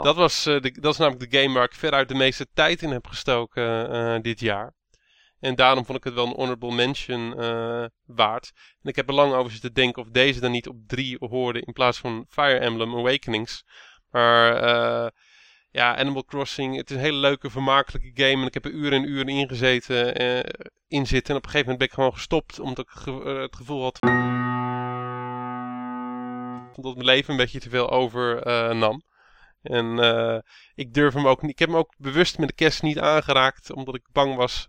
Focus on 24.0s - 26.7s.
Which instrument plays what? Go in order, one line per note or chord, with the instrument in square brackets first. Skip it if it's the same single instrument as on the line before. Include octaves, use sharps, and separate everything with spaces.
[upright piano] B2 A#6